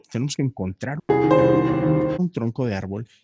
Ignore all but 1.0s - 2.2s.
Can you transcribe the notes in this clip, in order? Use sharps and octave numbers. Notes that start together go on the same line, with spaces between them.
C2 G#4
D#3
C5
C2
D#3
D#2
D#2
D#3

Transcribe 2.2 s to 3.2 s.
un tronco de árbol